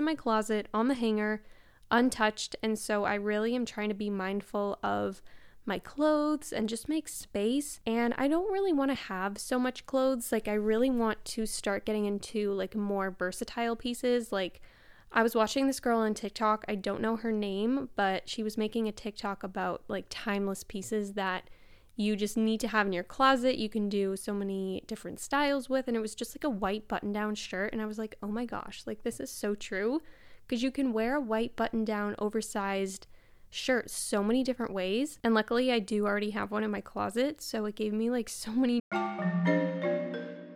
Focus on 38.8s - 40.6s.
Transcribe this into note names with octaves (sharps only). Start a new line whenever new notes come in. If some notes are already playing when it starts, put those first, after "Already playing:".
G#3 F4 G5 A5 D6
F3 F#3
C#4 D4 G#4 C5 D#5
B3 F4 D5
A#4